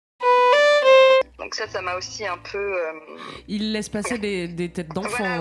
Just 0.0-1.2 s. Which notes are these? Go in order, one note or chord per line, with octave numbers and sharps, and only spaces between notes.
B4
D5
C5